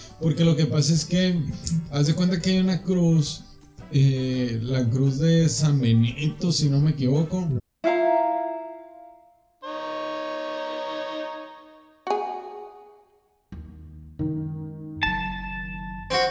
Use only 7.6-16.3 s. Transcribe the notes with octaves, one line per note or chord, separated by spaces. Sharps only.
E4 F4 F5 A#5
D#4 C#5
F#4 G#4
D#2
F#2 D#3 G#3
F#1 F#3 A5
C4 F#4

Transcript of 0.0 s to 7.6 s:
porque lo que pasa es que, haz de cuenta que hay una cruz, eh, la cruz de San Benito, si no me equivoco.